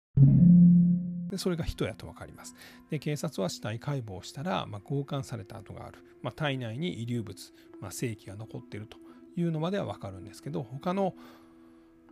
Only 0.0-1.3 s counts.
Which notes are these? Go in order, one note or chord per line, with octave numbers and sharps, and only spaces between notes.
C#3
C4
G#3
F#3
F3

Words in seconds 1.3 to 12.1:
でそれが人やと分かります。で警察は死体解剖したら、まあ、強姦された跡がある、まあ、体内に遺留物、まあ、性器が残っているというのまでは分かるんですけど他の